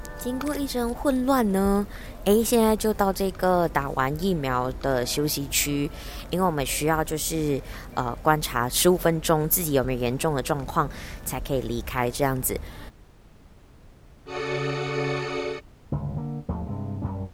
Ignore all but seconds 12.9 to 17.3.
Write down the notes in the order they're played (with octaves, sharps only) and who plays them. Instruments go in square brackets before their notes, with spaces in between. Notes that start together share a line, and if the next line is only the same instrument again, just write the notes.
[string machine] C#3 F#4 A4 D5 D#6 C#7
[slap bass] G1 C#2
D3 A#3
G#1 D#2 F3 A3
G2 C3 G#3
A#1 F#2 G3 C#4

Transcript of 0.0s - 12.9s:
经过一阵混乱呢，诶，现在就到这个打完疫苗的休息区，因为我们需要就是呃观察十五分钟自己有没有严重的状况，才可以离开这样子。